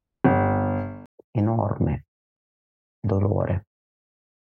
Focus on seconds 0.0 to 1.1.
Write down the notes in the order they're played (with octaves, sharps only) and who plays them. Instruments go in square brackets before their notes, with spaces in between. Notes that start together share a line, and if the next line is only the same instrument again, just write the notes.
[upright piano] G1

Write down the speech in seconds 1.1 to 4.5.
enorme dolore.